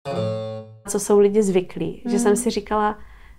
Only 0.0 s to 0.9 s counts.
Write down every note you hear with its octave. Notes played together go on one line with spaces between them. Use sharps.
C#3
F2
A2